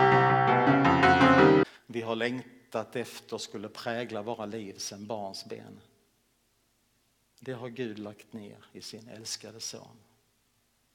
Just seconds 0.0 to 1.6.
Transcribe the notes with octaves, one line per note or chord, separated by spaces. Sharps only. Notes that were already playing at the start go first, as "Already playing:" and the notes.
Already playing: C2 G4
C2
C2
B2
C#3
F2
F2 F#4
C#3 C4
D#3 G3